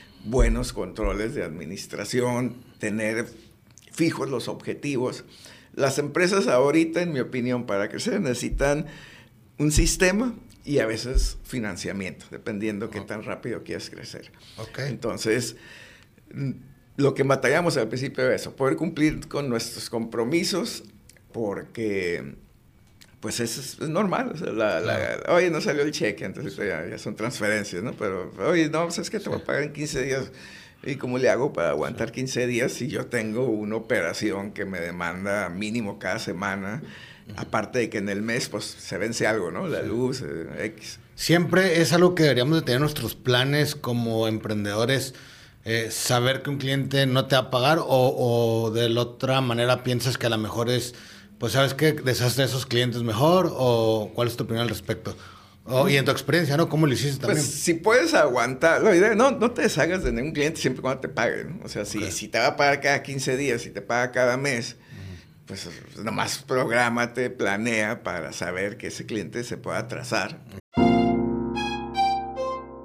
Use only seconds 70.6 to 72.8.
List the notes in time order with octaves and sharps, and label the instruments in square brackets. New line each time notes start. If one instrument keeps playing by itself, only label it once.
[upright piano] C2 A#2 F3 [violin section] F5
[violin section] G#5
G5
C5